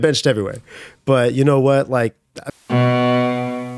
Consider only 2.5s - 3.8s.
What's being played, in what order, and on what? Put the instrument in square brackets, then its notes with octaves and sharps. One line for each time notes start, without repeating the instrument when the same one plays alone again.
[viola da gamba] B2